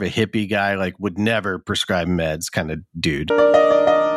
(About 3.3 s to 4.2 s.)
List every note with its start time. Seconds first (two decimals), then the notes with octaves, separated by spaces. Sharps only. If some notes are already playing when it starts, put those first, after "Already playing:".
Already playing: D4 A#4
3.38 D5
3.54 D#5
3.71 D5
3.87 D#5